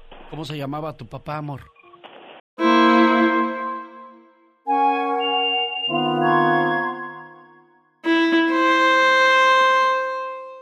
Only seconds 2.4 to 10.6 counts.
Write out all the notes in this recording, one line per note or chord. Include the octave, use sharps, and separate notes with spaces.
A#3 E4 C5
C#4 A#4 F#5 G#5
F7
D#3 B3 C4 F4 F5 C6
A#5 C6 C#6 G#6
E4
C5